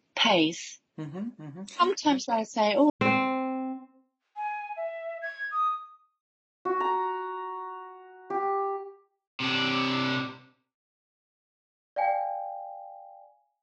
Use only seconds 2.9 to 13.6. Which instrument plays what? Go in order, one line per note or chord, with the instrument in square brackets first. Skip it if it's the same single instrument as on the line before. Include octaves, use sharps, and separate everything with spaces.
[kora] C4
[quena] G#5
E5
G#6
D#6
[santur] F#4
A#5
G4
[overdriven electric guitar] C3 D4
[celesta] D5 F5 G5 G#5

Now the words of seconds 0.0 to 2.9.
pace. hmm hmm Sometimes I say, "Oh,